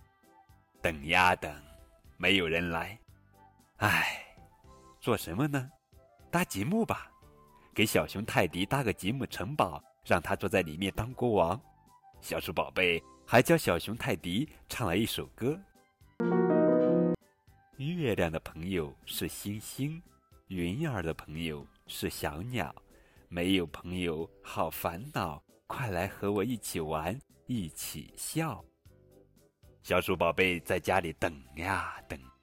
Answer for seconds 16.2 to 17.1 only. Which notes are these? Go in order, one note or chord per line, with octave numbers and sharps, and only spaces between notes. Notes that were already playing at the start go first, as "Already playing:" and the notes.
Already playing: F3 A#3
A#3 F#4
A#3 D#4
B3
F3